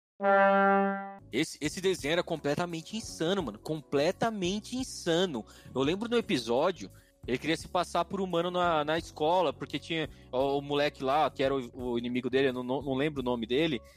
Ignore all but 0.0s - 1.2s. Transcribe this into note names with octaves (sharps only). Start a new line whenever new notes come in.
G3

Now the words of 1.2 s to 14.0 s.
Esse, esse desenho era completamente insano, mano. Completamente insano. Eu lembro no episódio, ele queria se passar por humano na, na escola, porque tinha o, o moleque lá, que era o, o inimigo dele, eu não, não, não lembro o nome dele.